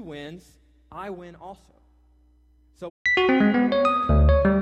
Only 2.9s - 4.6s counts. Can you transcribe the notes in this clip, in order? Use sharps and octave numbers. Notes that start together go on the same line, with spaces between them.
B6
F#4
C4
G#3
B3
C#5
D#6
D2
C#5
G3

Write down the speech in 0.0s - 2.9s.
wins, I win also. So